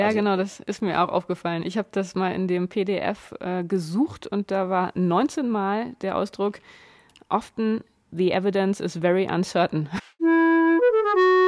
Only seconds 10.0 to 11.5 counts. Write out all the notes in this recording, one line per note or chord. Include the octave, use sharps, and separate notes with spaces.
E4
B4
A4
G#4
F#4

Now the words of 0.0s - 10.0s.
Ja, also, genau, das ist mir auch aufgefallen. Ich habe das mal in dem PDF äh, gesucht und da war 19 Mal der Ausdruck often The evidence is very uncertain.